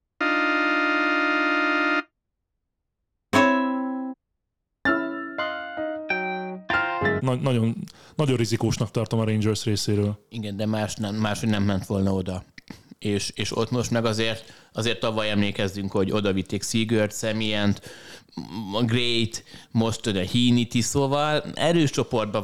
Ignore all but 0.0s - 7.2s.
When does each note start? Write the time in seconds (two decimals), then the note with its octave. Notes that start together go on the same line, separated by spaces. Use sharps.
0.21 D4 D#4 F4 D#5 F5
3.33 C4 E4 C#5 E5
4.85 C#4 E4 E6 F6 A6
5.38 D#5 F5 C6 F#6
5.77 D#4
6.10 F#3 G5
6.70 F4 C5 G5 A#5 F6 A6
7.01 G1 F#2 G#3 E5 A6